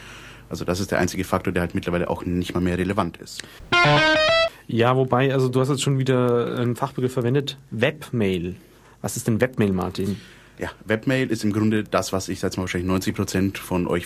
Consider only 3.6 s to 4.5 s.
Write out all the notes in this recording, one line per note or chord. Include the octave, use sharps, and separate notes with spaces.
F4
D3
D#4
D#5
E5